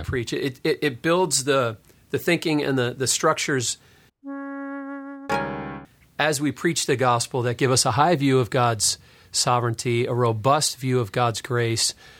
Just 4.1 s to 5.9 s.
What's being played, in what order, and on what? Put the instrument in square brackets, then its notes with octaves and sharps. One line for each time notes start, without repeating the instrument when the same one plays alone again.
[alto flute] C#4
[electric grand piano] C#2 D#3 G3 [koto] C#4 A#4 G#5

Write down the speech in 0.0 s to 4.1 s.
preach. It, it, it builds the the thinking and the the structures